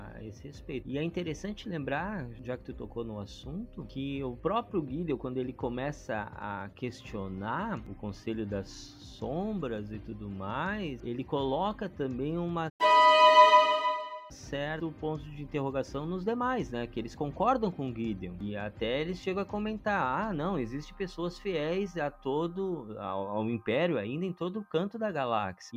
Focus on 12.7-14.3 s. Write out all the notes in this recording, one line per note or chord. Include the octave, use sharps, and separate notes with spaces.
D#5 B5